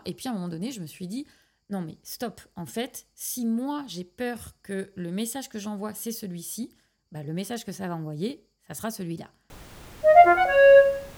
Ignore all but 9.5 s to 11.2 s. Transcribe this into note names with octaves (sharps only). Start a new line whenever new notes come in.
D#5
F5
F4
F#5
C#5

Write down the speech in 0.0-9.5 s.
Et puis, à un moment donné, je me suis dit, non, mais stop. En fait, si moi, j'ai peur que le message que j'envoie, c'est celui-ci, bah, le message que ça va envoyer, ça sera celui-là.